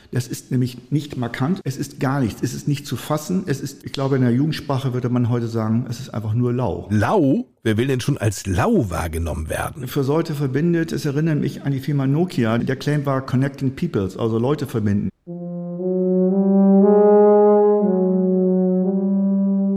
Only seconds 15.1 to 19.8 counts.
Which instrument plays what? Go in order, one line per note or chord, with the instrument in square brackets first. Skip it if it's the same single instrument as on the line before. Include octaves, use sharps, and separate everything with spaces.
[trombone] F3
F#3
G3
G#3
F#3
G3